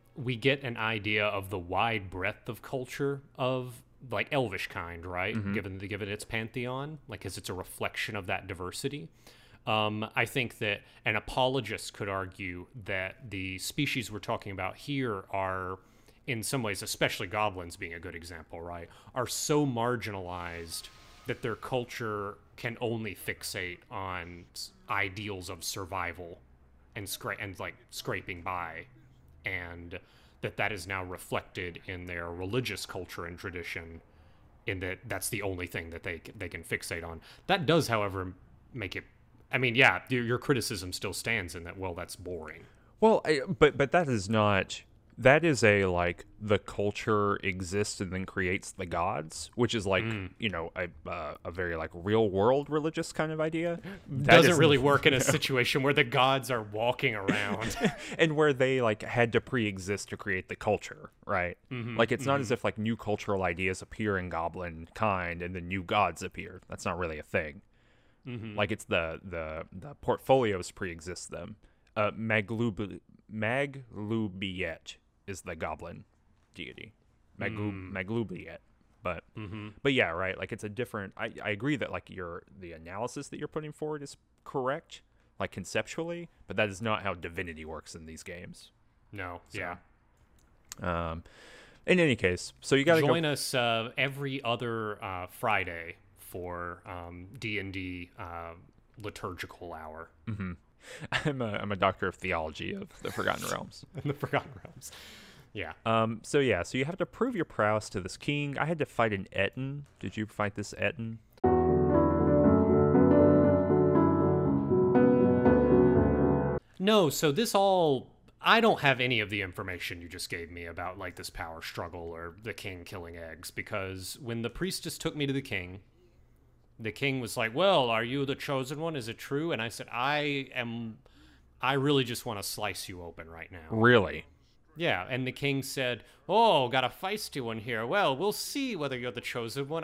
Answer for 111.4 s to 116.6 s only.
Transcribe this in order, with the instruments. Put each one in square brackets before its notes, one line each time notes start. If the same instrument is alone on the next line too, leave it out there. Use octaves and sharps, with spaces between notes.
[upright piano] E2 F#4
D3 F#3
D4
E2 E4
D4
D3 F#3
D4
F#2 A3
D3 F#3
F#2 B3
D4
D3 F#3
F#2 D4
D3 F#3
F#2 E4
D3 F#3
C#2
B2 F#3
C#2 B3
B2 F#3
D2 B3
C#3 F#3
D2
C#3 F#3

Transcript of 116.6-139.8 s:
No, so this all I don't have any of the information you just gave me about like this power struggle or the king killing eggs because when the priestess took me to the king, the king was like, "Well, are you the chosen one? Is it true?" And I said, "I am I really just want to slice you open right now." Really? Yeah, and the king said, "Oh, got a feisty one here. Well, we'll see whether you're the chosen one.